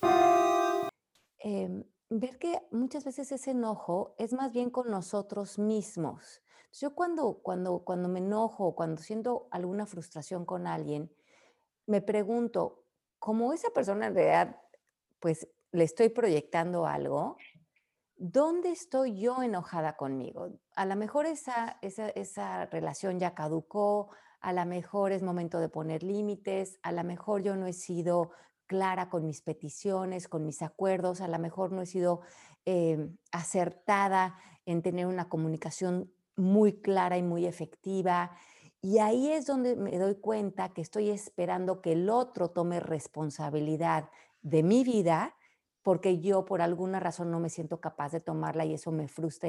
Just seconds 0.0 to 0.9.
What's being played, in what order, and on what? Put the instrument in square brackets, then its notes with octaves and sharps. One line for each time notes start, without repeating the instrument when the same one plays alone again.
[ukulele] E4 F5 F#5 [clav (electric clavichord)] F4 [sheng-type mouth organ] G4 D#6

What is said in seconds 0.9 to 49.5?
em, ver que muchas veces ese enojo es más bien con nosotros mismos. Yo cuando, cuando, cuando me enojo, cuando siento alguna frustración con alguien, me pregunto, como esa persona en realidad, pues le estoy proyectando algo, ¿dónde estoy yo enojada conmigo? A lo mejor esa, esa, esa relación ya caducó, a lo mejor es momento de poner límites, a lo mejor yo no he sido clara con mis peticiones, con mis acuerdos, a lo mejor no he sido em, acertada en tener una comunicación muy clara y muy efectiva. Y ahí es donde me doy cuenta que estoy esperando que el otro tome responsabilidad de mi vida porque yo por alguna razón no me siento capaz de tomarla y eso me frustra